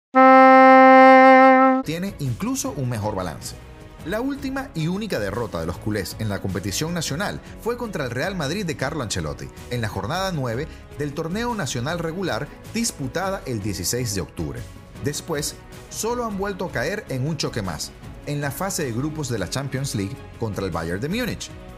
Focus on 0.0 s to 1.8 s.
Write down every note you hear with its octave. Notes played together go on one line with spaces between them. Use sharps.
C4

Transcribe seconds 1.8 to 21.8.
tiene incluso un mejor balance. La última y única derrota de los culés en la competición nacional fue contra el Real Madrid de Carlo Ancelotti, en la jornada 9 del torneo nacional regular disputada el 16 de octubre. Después, solo han vuelto a caer en un choque más, en la fase de grupos de la Champions League contra el Bayern de Múnich.